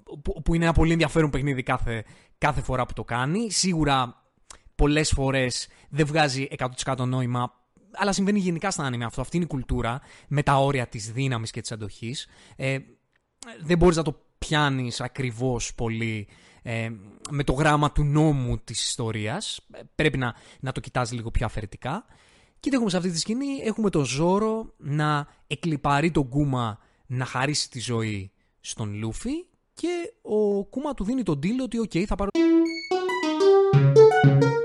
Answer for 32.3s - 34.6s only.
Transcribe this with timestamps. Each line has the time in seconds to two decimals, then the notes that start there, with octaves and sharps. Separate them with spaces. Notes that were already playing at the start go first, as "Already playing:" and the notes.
32.35 E4
32.65 C#7
32.91 F#4
33.09 B5
33.23 D#4
33.40 G4
33.73 C#3
33.96 A4
34.11 F#5
34.24 C#3
34.41 A#4